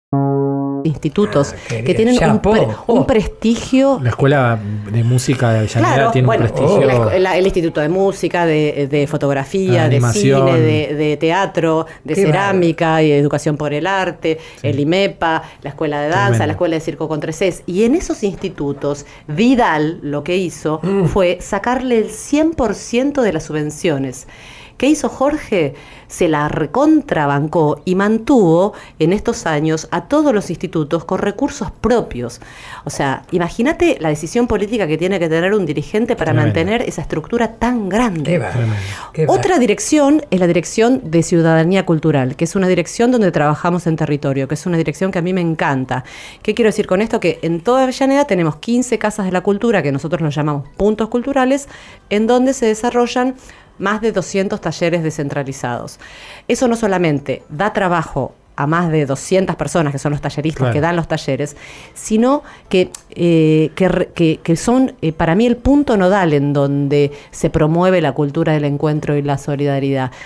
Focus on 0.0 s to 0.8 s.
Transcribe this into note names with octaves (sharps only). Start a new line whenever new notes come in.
C#3